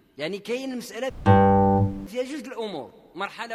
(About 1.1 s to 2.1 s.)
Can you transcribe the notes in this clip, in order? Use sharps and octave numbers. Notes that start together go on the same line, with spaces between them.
G2